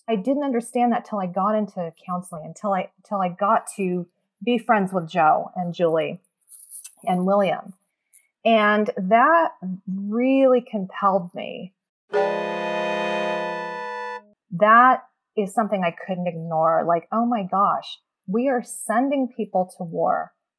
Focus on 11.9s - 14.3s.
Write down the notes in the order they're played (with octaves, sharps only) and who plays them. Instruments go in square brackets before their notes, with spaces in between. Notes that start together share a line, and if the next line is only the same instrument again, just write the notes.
[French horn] F3 [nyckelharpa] G#3 D#5 [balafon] G#4 D5 G5 [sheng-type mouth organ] B4 A5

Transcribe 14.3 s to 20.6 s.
That is something I couldn't ignore. Like, oh my gosh, we are sending people to war